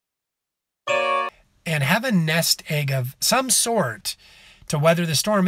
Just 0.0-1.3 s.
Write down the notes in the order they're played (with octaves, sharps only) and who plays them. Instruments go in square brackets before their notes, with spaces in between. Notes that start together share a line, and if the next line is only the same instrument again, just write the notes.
[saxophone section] A#3 F#4 D5 [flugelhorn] C#5 [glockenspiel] C#6 D#7 E7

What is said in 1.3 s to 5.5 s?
and have a nest egg of some sort to weather the storm.